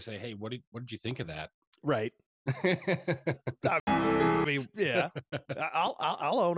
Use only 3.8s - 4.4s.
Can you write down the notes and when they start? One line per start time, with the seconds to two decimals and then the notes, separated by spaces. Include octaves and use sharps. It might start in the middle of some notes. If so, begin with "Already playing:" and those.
3.87 C2 C3 E3 G#5
4.03 A4
4.20 C3 E3 G#4